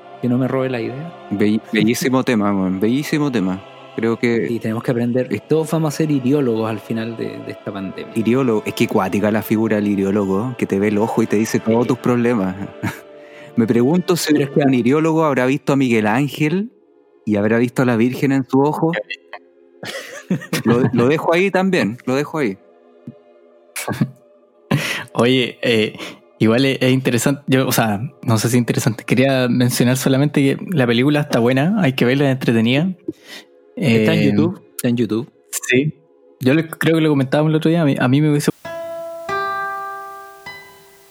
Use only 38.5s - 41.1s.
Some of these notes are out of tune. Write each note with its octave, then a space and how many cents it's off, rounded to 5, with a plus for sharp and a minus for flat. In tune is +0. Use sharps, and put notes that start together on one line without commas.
E4 +20
G4 +10
B5 +25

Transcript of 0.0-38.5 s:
que no me robe la idea? be- bellísimo tema, weón, bellísimo tema. Creo que Y tenemos que aprender, todos vamos a ser iriólogos al final de, de esta pandemia. iriólogo, es que cuática la figura del iriólogo, que te ve el ojo y te dice todos tus problemas. Me pregunto si es que- un iriólogo habrá visto a Miguel Ángel y habrá visto a la Virgen en su ojo. Lo, lo dejo ahí también, lo dejo ahí. Oye, eh, igual es, es interesante, yo, o sea, no sé si es interesante, quería mencionar solamente que la película está buena, hay que verla, es entretenida. Está en Eh, YouTube, está en YouTube. Sí. Yo le- creo que lo comentábamos el otro día, a mí, a mí me hubiese